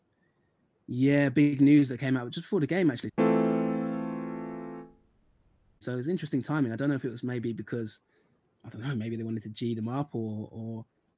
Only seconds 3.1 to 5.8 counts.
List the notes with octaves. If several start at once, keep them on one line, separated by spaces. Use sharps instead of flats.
E3 A3 C4 F4 A4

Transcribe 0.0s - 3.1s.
Yeah, big news that came out just before the game, actually.